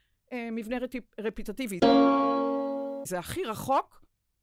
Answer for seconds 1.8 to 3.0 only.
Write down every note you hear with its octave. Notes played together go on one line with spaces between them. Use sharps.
A#3 C#4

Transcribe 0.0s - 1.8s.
אה, מבנה רטיפ, רפיטטיבי.